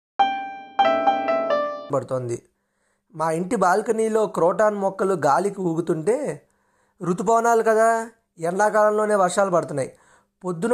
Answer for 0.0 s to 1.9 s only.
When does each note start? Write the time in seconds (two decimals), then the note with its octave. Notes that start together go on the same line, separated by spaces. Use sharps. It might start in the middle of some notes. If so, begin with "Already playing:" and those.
0.19 G5
0.79 G5
0.85 E5
1.07 G5
1.28 E5
1.50 D5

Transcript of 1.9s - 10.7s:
పడుతోంది. మా ఇంటి బాల్కనీలో క్రోటాన్ మొక్కలు గాలికి ఊగుతుంటే ఋతుపవనాలు కదా ఎండాకాలంలోనే వర్షాలు పడుతున్నాయి. పొద్దున